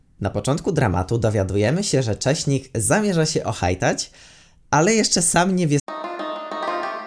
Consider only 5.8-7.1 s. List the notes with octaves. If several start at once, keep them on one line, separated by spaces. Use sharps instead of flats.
A3 D#4
D4 F4
A3 D#4
D4
A3 D#4
G4
C4 D#4 F4
A3 G4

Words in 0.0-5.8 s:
Na początku dramatu dowiadujemy się, że Cześnik zamierza się ohajtać, ale jeszcze sam nie wie